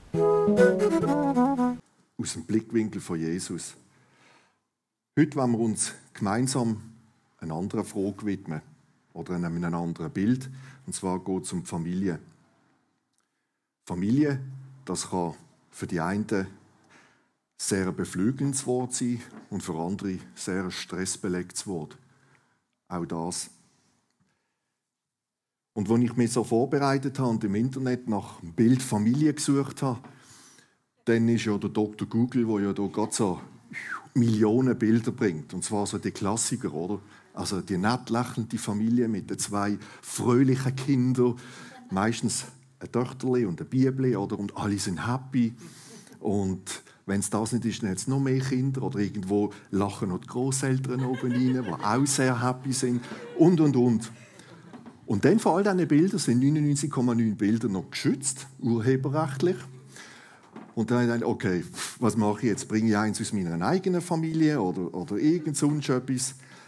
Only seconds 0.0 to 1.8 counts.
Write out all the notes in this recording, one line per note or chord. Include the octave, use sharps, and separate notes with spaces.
E3 G#4
G#3
F#3 B4
G#4
E4
E3 A4
C#4
D4
C#4
B3
C#4
B3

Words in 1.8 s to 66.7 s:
aus dem Blickwinkel von Jesus. Heute wollen wir uns gemeinsam einer anderen Frage widmen oder einem anderen Bild. Und zwar geht es um die Familie. Familie, das kann für die einen sehr beflügelndes Wort sein und für andere sehr stressbelegtes Wort. Auch das. Und wenn ich mich so vorbereitet habe und im Internet nach dem Bild Familie gesucht habe, dann ist ja der Dr. Google, der ja da gerade so Millionen Bilder bringt. Und zwar so die Klassiker, oder? Also die nett lächelnde Familie mit den zwei fröhlichen Kindern, meistens ein Töchterli und ein Bibli, oder? Und alle sind happy. Und wenn es das nicht ist, dann hat es noch mehr Kinder oder irgendwo lachen noch die Großeltern oben rein, die auch sehr happy sind und und und. Und dann von all diesen Bildern sind 99,9 Bilder noch geschützt, urheberrechtlich. Und dann habe ich gedacht, okay, was mache ich jetzt? Bringe ich eins aus meiner eigenen Familie oder, oder irgend sonst etwas?